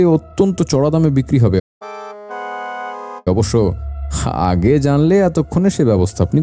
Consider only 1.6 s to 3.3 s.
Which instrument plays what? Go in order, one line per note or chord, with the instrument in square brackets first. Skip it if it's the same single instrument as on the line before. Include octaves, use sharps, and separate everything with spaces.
[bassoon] G#3 [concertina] A4 G5 D6
[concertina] B3 G#4 C5 [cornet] F#5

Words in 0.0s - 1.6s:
অত্যন্ত চড়া দামে বিক্রি হবে।